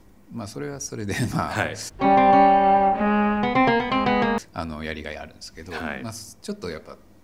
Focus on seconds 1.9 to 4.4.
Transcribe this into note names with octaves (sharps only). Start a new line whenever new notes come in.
G3 C#4
C4
C#4
G#3
B3
C4
A#3
B3
G#3 C4
B3
A#3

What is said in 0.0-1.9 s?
まあそれはそれで、まあはい。